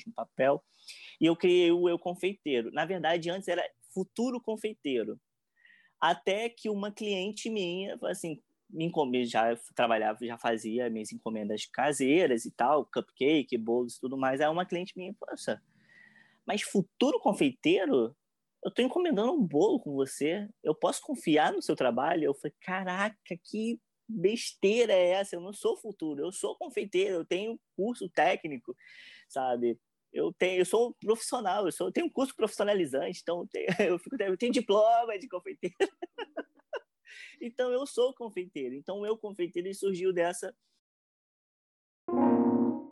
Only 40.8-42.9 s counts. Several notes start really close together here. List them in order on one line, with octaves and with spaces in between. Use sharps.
F4 B3 C#4 D#4 A#3